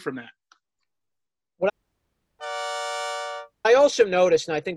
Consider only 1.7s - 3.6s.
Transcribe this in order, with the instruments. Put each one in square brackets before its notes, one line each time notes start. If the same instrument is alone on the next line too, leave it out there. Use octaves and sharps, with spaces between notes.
[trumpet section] A#4 D5 F#5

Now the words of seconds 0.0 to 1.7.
from that. What